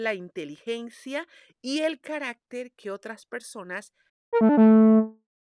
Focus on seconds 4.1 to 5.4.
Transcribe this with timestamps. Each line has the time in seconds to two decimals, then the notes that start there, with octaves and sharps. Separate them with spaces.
4.33 A#4
4.41 A3
4.49 D4
4.57 A3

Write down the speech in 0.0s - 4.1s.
la inteligencia y el carácter que otras personas